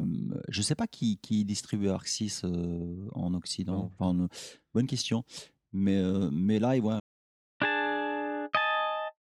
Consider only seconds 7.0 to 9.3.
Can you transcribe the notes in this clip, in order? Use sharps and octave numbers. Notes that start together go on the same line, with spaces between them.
D4 G#4 A5
D#5 G#5 A5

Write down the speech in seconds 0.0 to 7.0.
je sais pas qui, qui distribue Arc 6 en Occident. Enfin, bonne question. Mais, euh, mais là, ils,